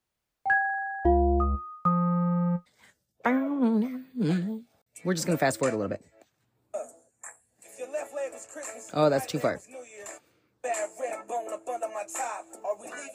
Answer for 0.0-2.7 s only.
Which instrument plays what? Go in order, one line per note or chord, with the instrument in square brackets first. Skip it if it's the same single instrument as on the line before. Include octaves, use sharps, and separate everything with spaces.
[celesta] G5 G#6
[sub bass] C#2 [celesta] F4 F5
[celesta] D#6
[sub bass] F3 [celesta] D#6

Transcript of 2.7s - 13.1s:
We're just gonna fast forward a little bit. Oh, that's too far. Bad red bone up under my top. Are we leaving?